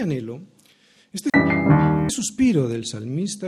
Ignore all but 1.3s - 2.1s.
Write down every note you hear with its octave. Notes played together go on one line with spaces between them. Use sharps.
F#2 E3 G3 B6
C7
D#2 D#3 G3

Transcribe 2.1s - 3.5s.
suspiro del salmista